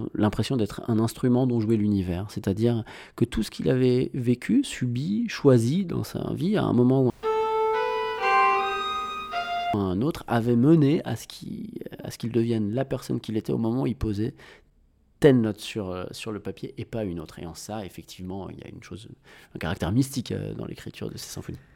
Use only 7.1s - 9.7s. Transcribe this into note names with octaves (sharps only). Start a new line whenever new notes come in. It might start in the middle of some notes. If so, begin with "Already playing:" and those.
A4
B4
G4 C6
D#6
F5